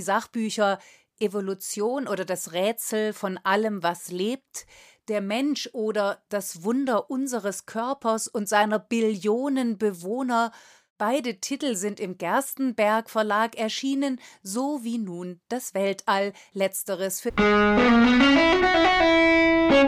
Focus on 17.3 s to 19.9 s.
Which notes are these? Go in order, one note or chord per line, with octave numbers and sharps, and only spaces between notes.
G#3
B3
A#3
B3
C#4
E4
F#4
F#4
E4
F#4
E4
C#4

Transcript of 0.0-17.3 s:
Sachbücher Evolution oder das Rätsel von allem, was lebt, der Mensch oder das Wunder unseres Körpers und seiner Billionen Bewohner. Beide Titel sind im Gerstenberg Verlag erschienen, so wie nun das Weltall, letzteres für